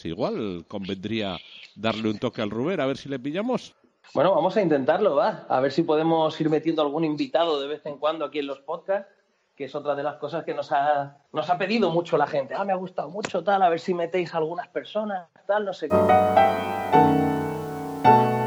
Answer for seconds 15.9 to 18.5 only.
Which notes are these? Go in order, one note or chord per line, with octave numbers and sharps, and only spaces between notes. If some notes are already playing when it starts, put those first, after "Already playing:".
Already playing: G2 F#3 A3 D#5
D#5 F#5
E5 G5
F#2 D#3 A3 F#5 A5
B2 A3 F#5 A5